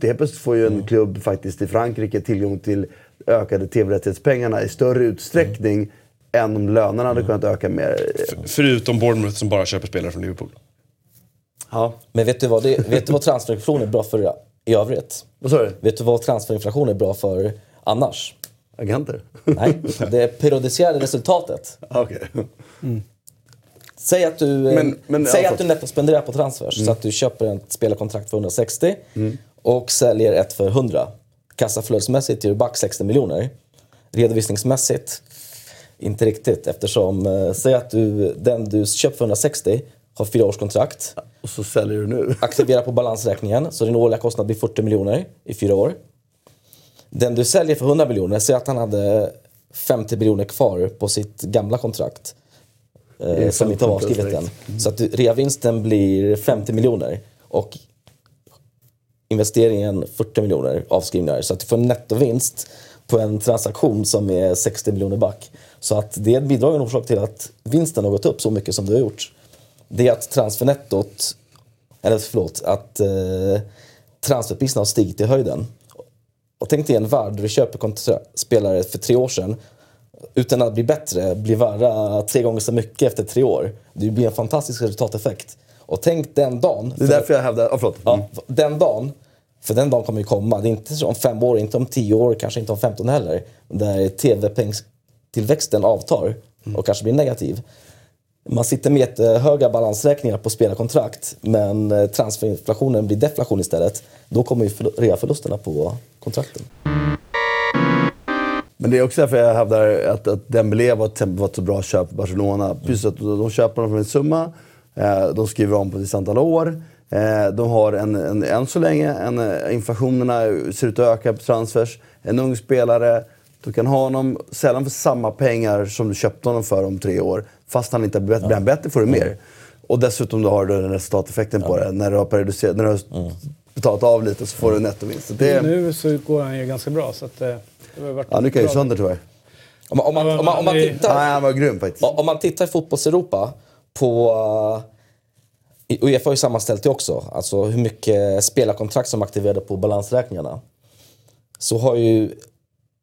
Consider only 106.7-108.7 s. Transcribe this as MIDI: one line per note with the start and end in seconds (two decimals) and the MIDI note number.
106.85 107.15 38
106.85 107.15 50
106.85 107.15 51
107.34 107.71 70
107.34 107.71 73
107.34 107.71 74
107.34 107.71 82
107.34 107.71 83
107.74 108.09 49
107.74 108.09 52
107.74 108.09 53
107.74 108.09 58
107.74 108.09 59
107.74 108.09 61
108.28 108.60 60
108.28 108.60 62
108.28 108.60 63
108.28 108.60 67